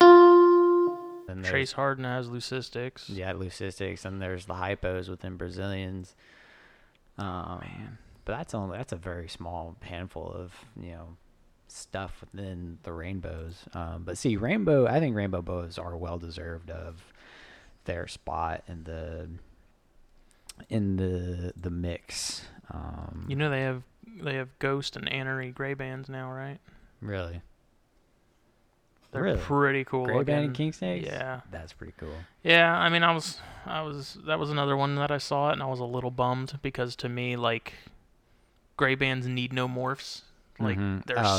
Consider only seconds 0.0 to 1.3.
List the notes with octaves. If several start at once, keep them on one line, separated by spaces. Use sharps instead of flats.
F4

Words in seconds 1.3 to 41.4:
then Trace Harden has leucistics. Yeah, leucistics, and there's the hypos within Brazilians. Um, but that's only that's a very small handful of you know stuff within the rainbows. Um, but see, rainbow, I think rainbow boas are well deserved of their spot in the in the the mix. Um, You know they have they have ghost and anery gray bands now, right? really, They're Really? pretty cool. gray band and king snakes. Yeah. that's pretty cool. Yeah, I mean, I was, I was, that was another one that I saw it, and I was a little bummed because to me, like, gray bands need no morphs. Like, Mhm. they're Oh,